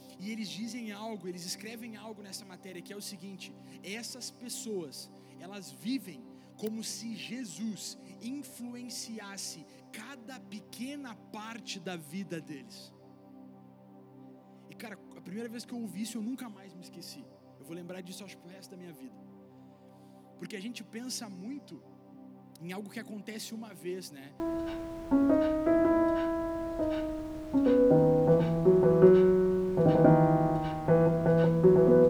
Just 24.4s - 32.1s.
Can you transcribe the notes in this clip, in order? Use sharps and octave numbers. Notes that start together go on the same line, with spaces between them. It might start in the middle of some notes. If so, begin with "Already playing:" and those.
Already playing: E4
C#4
D#4
E4
E4
D#4
C#4
B3
D#3
E3
E3
F#3
E3
F#3
E3
D#3
E3
D#3
E3
E3
E3
E3
F#3
E3
B3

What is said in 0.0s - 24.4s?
e eles dizem algo, eles escrevem algo nessa matéria que é o seguinte: essas pessoas, elas vivem como se Jesus influenciasse cada pequena parte da vida deles. E cara, a primeira vez que eu ouvi isso, eu nunca mais me esqueci. Eu vou lembrar disso acho pro resto da minha vida. Porque a gente pensa muito em algo que acontece uma vez, né?